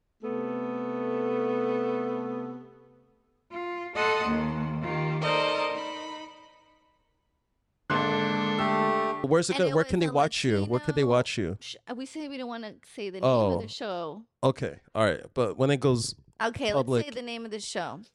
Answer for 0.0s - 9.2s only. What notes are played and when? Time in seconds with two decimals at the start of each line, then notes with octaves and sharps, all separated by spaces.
0.23 C3 A3 B3 A4
3.51 F4
3.95 A4 D#5 F#5 A5 C6 D#6
4.24 D#2 D#3
4.80 D#3 F4 G4
5.21 D#4 A4 A#4 C5 D5 D#5
5.70 D#4 B5
7.90 G#1 D3 G#3 A#3 D4 A4 C6 F#6
8.59 A3 G4 E6